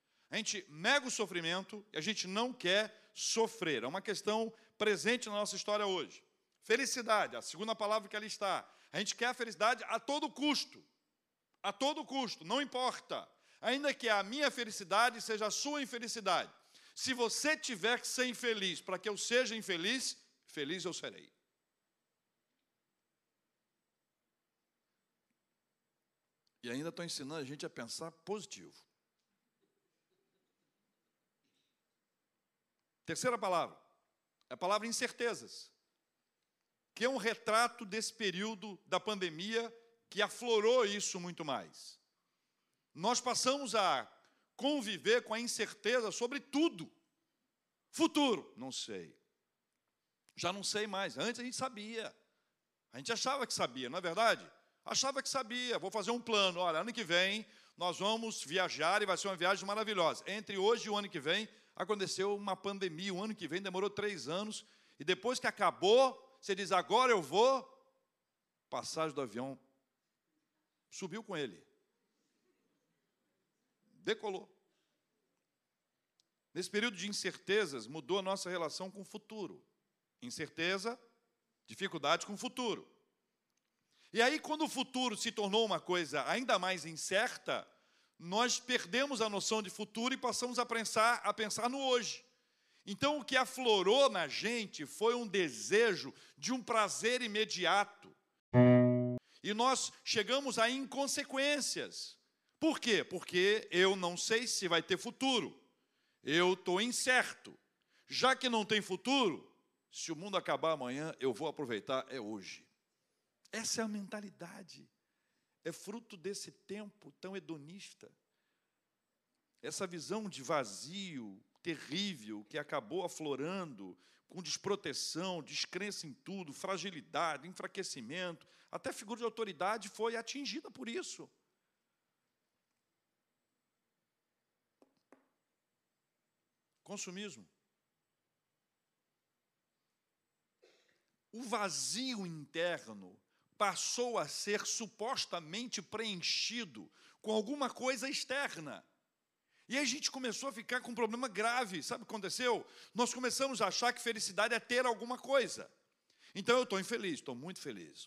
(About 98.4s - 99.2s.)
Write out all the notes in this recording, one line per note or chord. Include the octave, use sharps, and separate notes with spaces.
B2